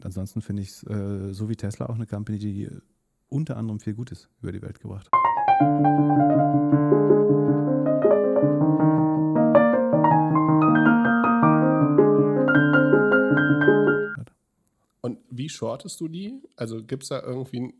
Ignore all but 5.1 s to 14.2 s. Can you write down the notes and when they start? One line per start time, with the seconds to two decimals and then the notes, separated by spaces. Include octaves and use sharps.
5.13 C6
5.25 A#5
5.37 G#5
5.48 G5
5.60 D3 F5
5.79 D3
5.84 G5
5.98 D3
6.10 G5
6.16 D3 F5
6.30 D#5
6.35 D3 F5
6.54 D3
6.72 D3
6.92 G#3
7.10 G#3
7.29 D3
7.48 D3
7.67 C4
7.85 C4 D#5
8.02 G#3 D#5
8.11 D5
8.24 C4
8.36 D5
8.42 D3
8.61 D#3
8.79 D#3
8.98 D#3
9.16 D#3
9.35 A#3 D#5
9.55 A#3 D5
9.73 A#3 C5
9.93 D#3 D5
10.04 A#5
10.11 D#3 G#5
10.30 D#3
10.35 C6
10.48 D#3
10.62 D#6
10.68 A#3
10.75 G6
10.86 A#3 F6
11.05 A#3 G6
11.24 A#3 D#6
11.42 D#3 D6
11.62 C4
11.81 D3
11.98 G#3
12.18 D3
12.36 C4
12.48 F6
12.55 D3 G6
12.73 C4 F6
12.93 G#3
13.11 C4 F6
13.30 D3
13.37 G6
13.50 D3
13.61 G6
13.68 G#3
13.87 G#3 F6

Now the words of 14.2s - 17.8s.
hat. Und wie shortest du die? Also gibt es da irgendwie